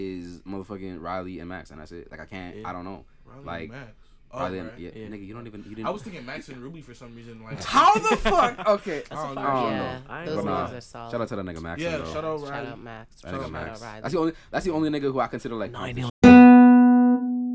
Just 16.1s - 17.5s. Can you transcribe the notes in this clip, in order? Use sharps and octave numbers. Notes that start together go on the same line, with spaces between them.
B3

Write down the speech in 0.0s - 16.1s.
is motherfucking Riley and Max, and that's it. Like I can't, Yeah. I don't know. Riley like and Max. Oh, Riley, right. yeah, Yeah. nigga, you don't even, you didn't. I was thinking Max and Ruby for some reason. Like How the fuck? Okay. I don't know. Yeah. I ain't those gonna nah, are solid. shout out to that nigga Max. Yeah, though. shout out Shout out Max. That Shout out Max. Riley. That's the only. That's the only nigga who I consider like Nine competition.